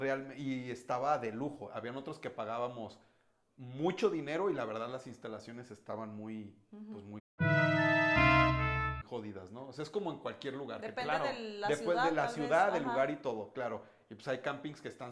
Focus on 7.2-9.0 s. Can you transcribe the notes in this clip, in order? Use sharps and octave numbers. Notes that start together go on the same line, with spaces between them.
A2 D3 E3 D#4 B4 E5
A5
C#2 C3 C#4 F4
A4